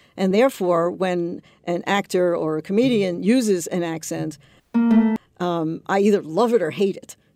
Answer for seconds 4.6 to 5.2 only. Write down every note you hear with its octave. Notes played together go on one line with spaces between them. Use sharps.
A#3
A3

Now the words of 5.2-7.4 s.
um, I either love it or hate it.